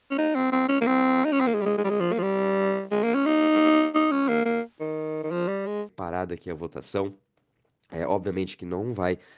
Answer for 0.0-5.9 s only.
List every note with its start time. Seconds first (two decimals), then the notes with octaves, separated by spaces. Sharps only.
0.11 C#4
0.18 D#4
0.35 C4
0.52 C4
0.68 C#4
0.81 A#3
0.87 C4
1.25 D#4
1.32 C#4
1.40 C4
1.47 A#3
1.54 G#3
1.61 G3
1.65 G#3
1.78 G#3
1.84 G3
1.89 G#3
2.00 F3
2.12 A#3
2.19 F3
2.23 G3
2.91 G#3
3.03 A#3
3.14 C#4
3.26 D#4
3.95 D#4
4.11 C#4
4.28 A#3
4.45 A#3
4.80 D#3
5.23 D#3
5.31 F3
5.48 G3
5.66 G#3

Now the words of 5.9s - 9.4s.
parada aqui a votação. É, obviamente que não vai.